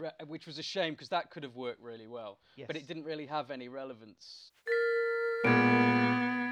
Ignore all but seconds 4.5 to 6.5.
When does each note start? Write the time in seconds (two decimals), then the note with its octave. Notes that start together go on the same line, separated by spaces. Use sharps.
4.67 A#4 A6 B6
5.45 A#2 G#3 B3 G#6 D7